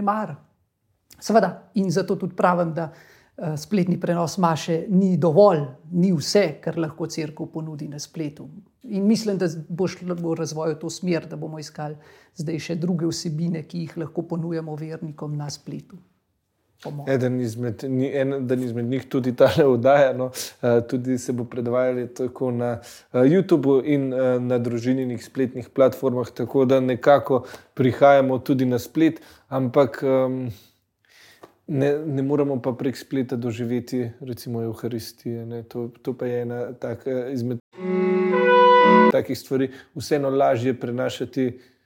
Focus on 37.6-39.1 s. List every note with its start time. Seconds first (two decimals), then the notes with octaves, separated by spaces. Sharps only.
37.78 F#3 G#3
38.33 B4
38.78 F#3 A3 D#4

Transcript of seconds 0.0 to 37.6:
nemar. Seveda, in zato tudi pravim, da Eh, spletni prenos maše ni dovolj, ni vse, kar lahko crkva ponudi na spletu. In mislim, da bo šlo v razvoju to smer, da bomo iskali zdaj še druge vsebine, ki jih lahko ponujemo vernikom na spletu. Eden izmed, eden izmed njih tudi ta le vdaja, no, eh, tudi se bo predvajali tako na eh, YouTubu in na družinjenih spletnih platformah, tako da nekako prihajamo tudi na splet, ampak. Um, ne, ne moremo pa prek spleta doživeti, recimo, Euharistije. To, to pa je ena tak, izmed